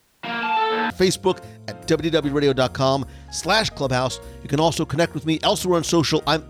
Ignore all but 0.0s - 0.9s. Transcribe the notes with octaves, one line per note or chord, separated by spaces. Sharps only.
A#3
A5
A4
D#2